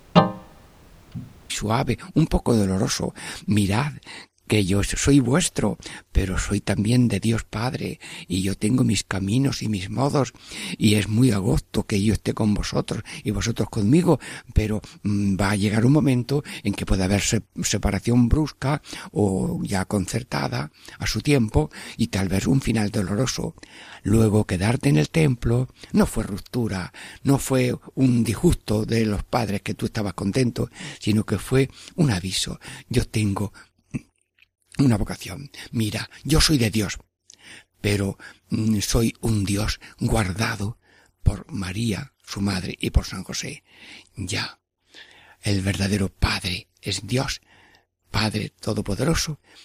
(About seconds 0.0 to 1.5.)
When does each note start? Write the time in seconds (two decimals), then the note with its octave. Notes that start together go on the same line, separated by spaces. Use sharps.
0.16 D#4 G#4 C5 D5 G5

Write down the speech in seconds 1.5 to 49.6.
suave, un poco doloroso. Mirad que yo soy vuestro, pero soy también de Dios Padre, y yo tengo mis caminos y mis modos, y es muy agosto que yo esté con vosotros y vosotros conmigo, pero mm, va a llegar un momento en que puede haber separación brusca o ya concertada a su tiempo, y tal vez un final doloroso. Luego quedarte en el templo no fue ruptura, no fue un disgusto de los padres que tú estabas contento, sino que fue un aviso. Yo tengo una vocación. Mira, yo soy de Dios, pero mm, soy un Dios guardado por María, su madre, y por San José. Ya, el verdadero Padre es Dios, Padre Todopoderoso,